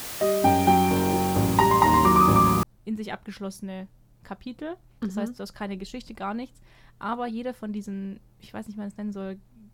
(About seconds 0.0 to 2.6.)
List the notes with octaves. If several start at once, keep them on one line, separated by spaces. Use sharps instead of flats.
G3 D#5
F#2 G5
F#3 G5
F#1
F#3
A1
G3 A#5
C6
D#2 A#5
C6
F#3 D6
D6
D#6
A1
D6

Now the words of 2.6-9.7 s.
in sich abgeschlossene Kapitel. Das Mhm. heißt, du hast keine Geschichte, gar nichts. Aber jeder von diesen, ich weiß nicht, wie man es nennen soll,